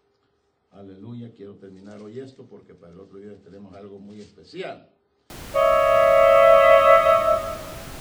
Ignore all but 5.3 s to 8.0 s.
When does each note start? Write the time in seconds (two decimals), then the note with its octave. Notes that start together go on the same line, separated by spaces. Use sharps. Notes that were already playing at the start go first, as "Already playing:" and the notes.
5.55 C#5 D#5 E5